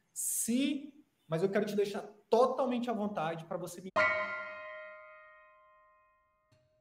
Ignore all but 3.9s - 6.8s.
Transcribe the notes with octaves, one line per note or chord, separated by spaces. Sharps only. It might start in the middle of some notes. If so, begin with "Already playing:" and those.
D#5 C6 F6 B6 C#7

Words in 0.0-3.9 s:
Se, mas eu quero te deixar totalmente à vontade para você me